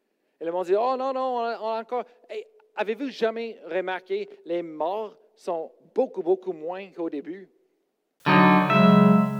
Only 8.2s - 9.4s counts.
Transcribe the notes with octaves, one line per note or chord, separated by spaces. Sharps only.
D3 F#3 D#4
C#3 F#3 G#3 E5